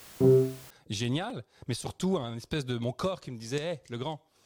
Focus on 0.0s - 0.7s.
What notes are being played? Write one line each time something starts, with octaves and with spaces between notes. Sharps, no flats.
C3